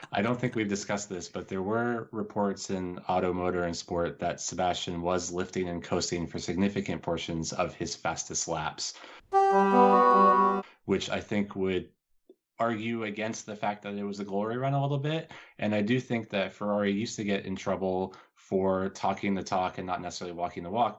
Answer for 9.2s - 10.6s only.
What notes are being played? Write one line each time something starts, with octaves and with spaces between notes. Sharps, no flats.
G4
G3
B3
F#4
G3
G3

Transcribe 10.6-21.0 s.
which I think would argue against the fact that it was a glory run a little bit. And I do think that Ferrari used to get in trouble for talking the talk and not necessarily walking the walk.